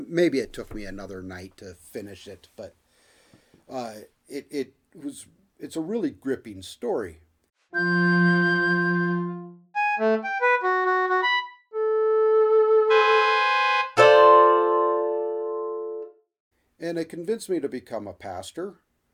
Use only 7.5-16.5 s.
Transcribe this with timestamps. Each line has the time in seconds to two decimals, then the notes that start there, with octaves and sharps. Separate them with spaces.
7.75 F3 F4 G6
9.75 G#5
9.99 A3
10.24 G5
10.41 B4
10.63 F#4
10.85 F#4
11.09 F#4
11.23 B5
11.74 A4
12.90 B4 C5 G#5
13.97 F4 A4 C5 D5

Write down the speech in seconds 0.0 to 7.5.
Maybe it took me another night to finish it, but uh, it, it was it's a really gripping story